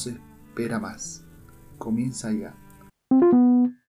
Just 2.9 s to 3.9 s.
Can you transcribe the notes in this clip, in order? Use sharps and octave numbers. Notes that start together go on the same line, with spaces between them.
C4
F4
B3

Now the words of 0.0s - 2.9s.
se espera más, comienza ya,